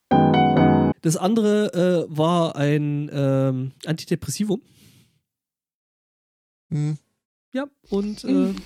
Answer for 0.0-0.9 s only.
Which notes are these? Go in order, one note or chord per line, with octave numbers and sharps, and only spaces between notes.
F#2 D#3 G#3 B3 G5
F#5
F#2 D#3 G#3 B3 F#5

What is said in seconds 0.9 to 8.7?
Das andere äh, war ein ähm, Antidepressivum. Hm, Ja, und äh, Mhm.